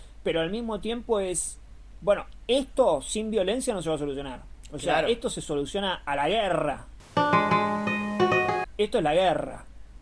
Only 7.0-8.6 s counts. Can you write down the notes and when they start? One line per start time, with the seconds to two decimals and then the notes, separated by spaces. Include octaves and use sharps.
7.17 D4
7.33 G#3
7.51 G#3
7.87 D#5
8.20 F#4
8.31 D#5
8.48 G#4